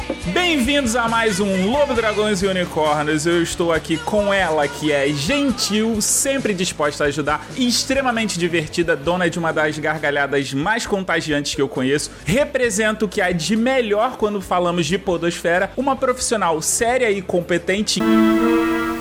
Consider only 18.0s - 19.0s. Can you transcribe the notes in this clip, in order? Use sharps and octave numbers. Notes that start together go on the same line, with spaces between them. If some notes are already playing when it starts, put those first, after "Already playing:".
Already playing: A3 E4 A4 E5
A#3 E4 A#4 E5